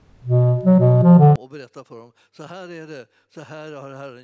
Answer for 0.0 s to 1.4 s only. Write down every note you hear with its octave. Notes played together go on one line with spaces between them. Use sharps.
B2
F#3
B2
F3
D3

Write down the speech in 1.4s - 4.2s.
och berätta för dem. Så här är det, så här har Herren